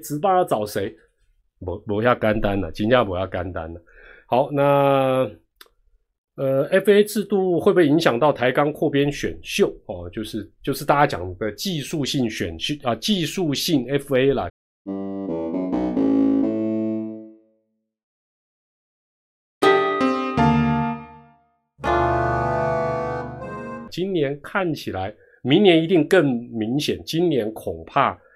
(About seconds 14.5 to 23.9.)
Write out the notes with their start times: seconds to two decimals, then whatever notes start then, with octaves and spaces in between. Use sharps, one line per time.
14.87 G2
15.28 E2
15.53 F#2
15.72 B1
15.95 A1
16.43 A2
19.63 D4 G4 A4 E5 D#6
20.01 C4
20.37 D#2 D3 A#3 F5 A5
21.84 D2 B2 E3 A3 B3 C#4 D4 F4
23.40 E3 G#3 A#3 C5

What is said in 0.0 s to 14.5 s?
直棒要找谁？不不要干单了，金价不要干单了。好，那 呃，FA 制度会不会影响到台钢扩编选秀？哦，就是就是大家讲的技术性选秀啊，技术性 FA 啦。